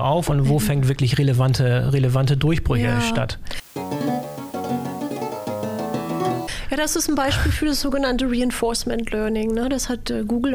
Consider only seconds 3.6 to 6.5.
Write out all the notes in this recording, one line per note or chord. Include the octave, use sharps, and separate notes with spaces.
F#2 G#4
D3 A4
C#4
D2 B3
D2
F#2 C#4
F#2 C#4
C#4
C#3 B3
F#2 B3
D2 D4
G#4
D2
A4
G#2 A4
G#2 G#4
A3
E2 E4
E3
E2 E4
B2 F#4
E4